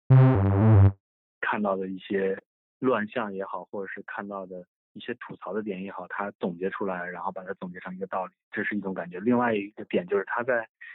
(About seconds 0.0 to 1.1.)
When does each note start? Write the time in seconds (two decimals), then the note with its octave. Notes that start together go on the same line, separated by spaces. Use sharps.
0.10 C3
0.35 G2
0.61 A2
0.75 G2